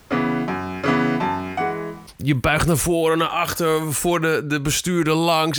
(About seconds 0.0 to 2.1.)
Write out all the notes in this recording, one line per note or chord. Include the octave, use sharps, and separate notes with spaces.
C#3 E3 B3
F#2
C#3 E3 B3
F#2 A5
E3 G#3 F#5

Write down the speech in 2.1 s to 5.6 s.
Je buigt naar voren, naar achter. Voor de, de bestuurder langs.